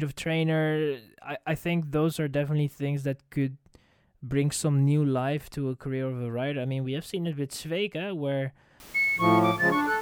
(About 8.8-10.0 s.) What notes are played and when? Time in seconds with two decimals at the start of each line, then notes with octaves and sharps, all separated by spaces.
8.95 C#7
9.19 A2 F3 C#6
9.43 D6
9.59 C#3 F3 G#3 A6
9.71 D4 C#6
9.87 A4 F#6